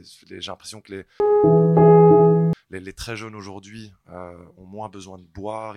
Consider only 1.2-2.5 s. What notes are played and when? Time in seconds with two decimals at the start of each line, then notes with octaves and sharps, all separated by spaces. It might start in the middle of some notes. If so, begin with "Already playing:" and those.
Already playing: G#4
1.43 E3
1.77 E3 G#4
2.11 E3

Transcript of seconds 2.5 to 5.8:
les, les, très jeunes aujourd'hui euh, ont moins besoin de boire.